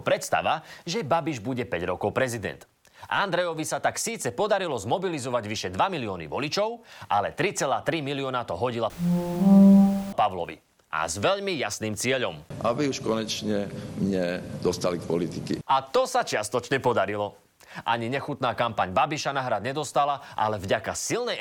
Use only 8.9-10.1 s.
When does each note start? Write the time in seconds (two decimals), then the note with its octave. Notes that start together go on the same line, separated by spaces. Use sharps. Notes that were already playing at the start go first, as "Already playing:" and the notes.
8.97 F3
9.37 G3